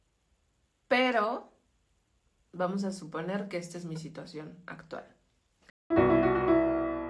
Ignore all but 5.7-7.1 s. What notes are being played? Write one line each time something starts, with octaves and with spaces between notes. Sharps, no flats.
E4
C2 B2 F#4
E4
F#4
F#4
E4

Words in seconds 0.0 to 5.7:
Pero vamos a suponer que esta es mi situación actual.